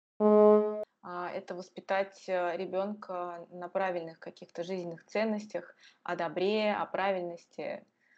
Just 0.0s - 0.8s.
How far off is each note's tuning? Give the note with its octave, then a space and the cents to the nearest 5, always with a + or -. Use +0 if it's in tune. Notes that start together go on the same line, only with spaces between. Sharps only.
G#3 +25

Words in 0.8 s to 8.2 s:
а, это воспитать э, ребенка на правильных каких-то жизненных ценностях, о добре, о правильности,